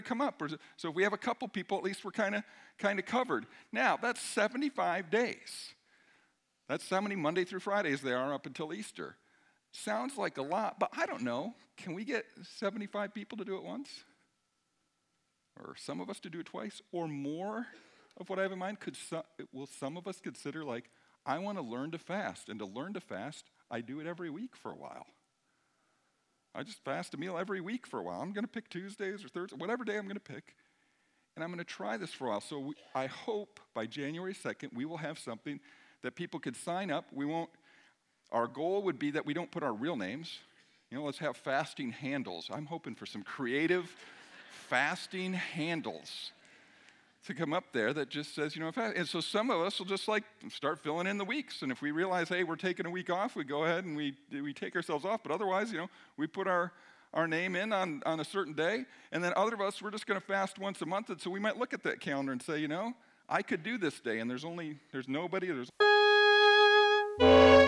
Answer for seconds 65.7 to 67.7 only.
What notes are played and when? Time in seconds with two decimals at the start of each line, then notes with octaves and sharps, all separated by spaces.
65.81 G#4 G#5
67.20 F2 B4 C#5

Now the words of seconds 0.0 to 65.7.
to come up or so if we have a couple people at least we're kind of kind of covered now that's 75 days that's how many monday through fridays there are up until easter sounds like a lot but i don't know can we get 75 people to do it once or some of us to do it twice, or more of what I have in mind? Could some, will some of us consider, like, I want to learn to fast, and to learn to fast, I do it every week for a while. I just fast a meal every week for a while. I'm going to pick Tuesdays or Thursdays, whatever day I'm going to pick, and I'm going to try this for a while. So we, I hope by January 2nd, we will have something that people could sign up. We won't, our goal would be that we don't put our real names. You know, let's have fasting handles. I'm hoping for some creative fasting handles to come up there that just says, you know, fast. and so some of us will just like start filling in the weeks. And if we realize, hey, we're taking a week off, we go ahead and we, we take ourselves off. But otherwise, you know, we put our, our name in on, on a certain day. And then other of us, we're just going to fast once a month. And so we might look at that calendar and say, you know, I could do this day. And there's only, there's nobody, there's